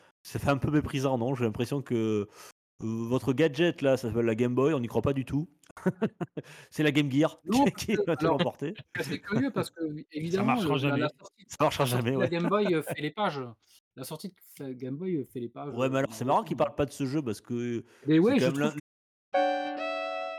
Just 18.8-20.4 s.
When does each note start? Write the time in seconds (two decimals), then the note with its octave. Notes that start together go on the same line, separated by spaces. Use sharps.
19.34 D4 C#5 F#5 G5
19.78 E5